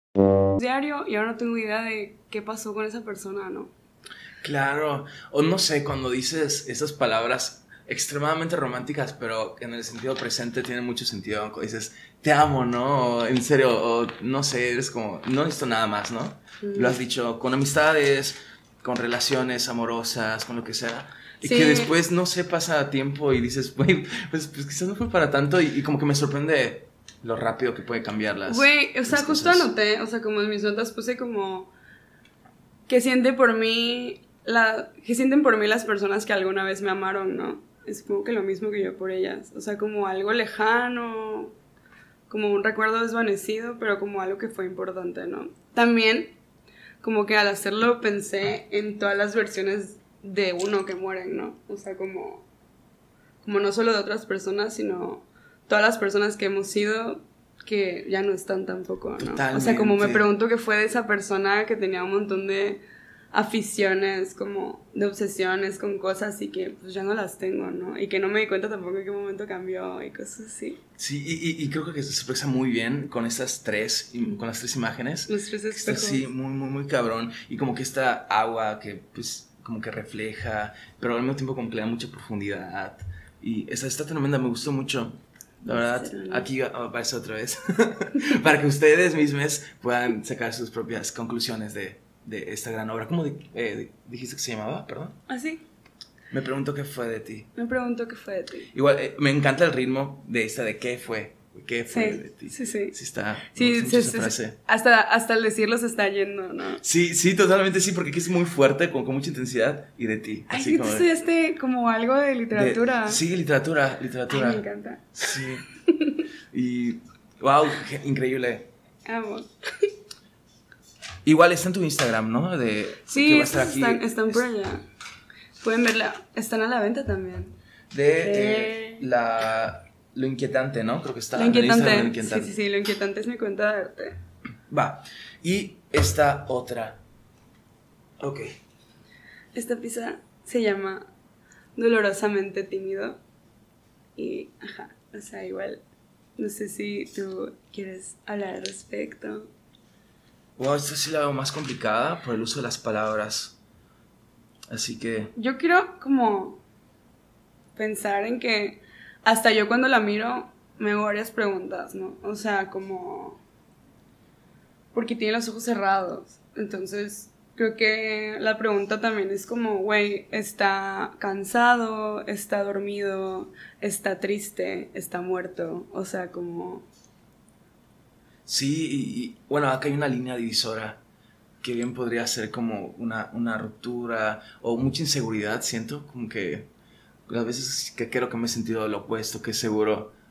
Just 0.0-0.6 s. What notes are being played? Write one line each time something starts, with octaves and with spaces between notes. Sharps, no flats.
G2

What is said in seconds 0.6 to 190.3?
diario y ahora no tengo idea de qué pasó con esa persona, ¿no? Claro, o no sé, cuando dices esas palabras extremadamente románticas, pero en el sentido presente tienen mucho sentido. Dices, te amo, ¿no? O, en serio, o no sé, eres como, no necesito nada más, ¿no? Lo has dicho con amistades, con relaciones amorosas, con lo que sea. Y Sí. que después, no sé, pasa tiempo y dices, güey, pues, pues quizás no fue para tanto y, y como que me sorprende lo rápido que puede cambiarlas. Güey, o sea, justo cosas. anoté, o sea, como en mis notas puse como que siente por mí, la, que sienten por mí las personas que alguna vez me amaron, ¿no? Es como que lo mismo que yo por ellas, o sea, como algo lejano, como un recuerdo desvanecido, pero como algo que fue importante, ¿no? También, como que al hacerlo pensé en todas las versiones de uno que mueren, ¿no? O sea, como, como no solo de otras personas, sino todas las personas que hemos sido que ya no están tampoco, ¿no? O sea, como me pregunto qué fue de esa persona que tenía un montón de aficiones, como de obsesiones con cosas y que pues ya no las tengo, ¿no? Y que no me di cuenta tampoco en qué momento cambió y cosas así. Sí, y, y- creo que se expresa muy bien con estas tres, con las tres imágenes. Los tres espejos. así, muy, muy, muy cabrón. Y como que esta agua que, pues, como que refleja, pero al mismo tiempo como que le da mucha profundidad. Y esta está tremenda, me gustó mucho. La verdad, aquí aparece otra vez. Para que ustedes mismos puedan sacar sus propias conclusiones de, de esta gran obra. ¿Cómo eh, dijiste que se llamaba? Perdón. ¿Ah, sí? Me pregunto qué fue de ti. Me pregunto qué fue de ti. Igual, eh, me encanta el ritmo de esta de qué fue. ¿Qué fue de ti? Sí, sí. Sí, está. Sí, sí, sí, Hasta, hasta el decirlo se está yendo, ¿no? Sí, sí, totalmente sí, porque aquí es muy fuerte, con, con mucha intensidad y de ti. Ay, sí, tú estudiaste como algo de literatura. sí, literatura, literatura. me encanta. Sí. y. ¡Wow! increíble. Amo. Igual está en tu Instagram, ¿no? De, sí, va a estar aquí. Están, están por allá. Pueden verla. Están a la venta también. De, la lo inquietante, ¿no? Creo que está. Lo inquietante. Lo inquietante. Sí, sí, sí, lo inquietante es mi cuenta de arte. Va. Y esta otra. Ok. Esta pieza se llama Dolorosamente Tímido. Y, ajá, o sea, igual. No sé si tú quieres hablar al respecto. Wow, esta sí la veo más complicada por el uso de las palabras. Así que. Yo quiero como pensar en que hasta yo cuando la miro me hago varias preguntas, ¿no? O sea, como... Porque tiene los ojos cerrados. Entonces, creo que la pregunta también es como, güey, está cansado, está dormido, está triste, está muerto. O sea, como... Sí, y, bueno, acá hay una línea divisora que bien podría ser como una, una ruptura o mucha inseguridad, siento, como que las veces que creo que me he sentido lo opuesto, que seguro